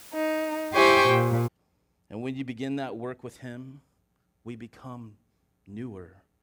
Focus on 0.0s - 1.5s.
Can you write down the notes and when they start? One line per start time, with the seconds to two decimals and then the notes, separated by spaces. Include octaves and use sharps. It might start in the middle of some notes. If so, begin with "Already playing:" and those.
0.12 D#4
0.74 E4 G4 C5 G5 G#5 C#6
1.08 A#2